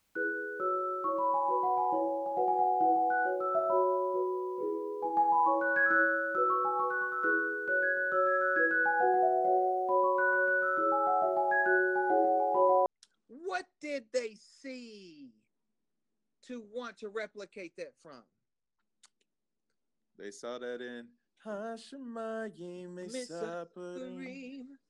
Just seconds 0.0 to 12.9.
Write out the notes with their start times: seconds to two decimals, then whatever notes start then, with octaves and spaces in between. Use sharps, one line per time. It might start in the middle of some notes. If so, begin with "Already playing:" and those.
0.15 E4 G#4 B4 F#6
0.59 F#4 C#5 E6
1.04 E4 C#5 C#6
1.18 B5
1.34 G#5
1.48 F#4 B4 B5
1.63 F#5
1.78 G#5
1.92 E4 C#5
2.26 G#5
2.37 F#4 B4 F#5
2.48 G#5
2.59 F#5
2.81 E4 B4 F#5
2.96 G#5
3.10 F#6
3.25 F#4 C#5
3.40 E6
3.55 E5
3.70 F#4 C#5 B5
4.14 F#4 B4
4.58 E4 G#4 B4
5.02 E4 B4 G#5
5.17 G#5
5.32 B5
5.46 E4 C#5 C#6
5.61 F#6
5.76 G#6
5.86 E6
5.90 E4 C#5 F#6
6.35 F#4 B4 E6
6.50 C#6
6.65 G#5
6.79 F#4 B4 C#6
6.90 F#6
7.01 C#6
7.12 E6
7.23 E4 G#4 B4 F#6
7.68 F#4 C#5 F#6
7.82 G#6
7.97 F#6
8.12 F#4 C#5 E6
8.26 G#6
8.41 F#6
8.56 E4 B4 G#6
8.71 F#6
8.86 G#5
9.00 F#4 B4 F#5
9.14 F#5
9.22 E5
9.44 F#4 C#5 F#5
9.89 F#4 C#5 B5
10.03 C#6
10.18 F#6
10.33 F#4 C#5 F#6
10.48 F#6
10.62 E6
10.77 E4 G#4 C#5 E6
10.92 G#5
11.07 F#5
11.22 F#4 C#5 E5
11.37 G#5
11.51 G#6
11.66 F#4 C#5 F#6
11.96 G#5
12.10 E4 G#4 C#5 F#5
12.24 F#5
12.40 G#5
12.54 F#4 C#5 B5
12.69 F#5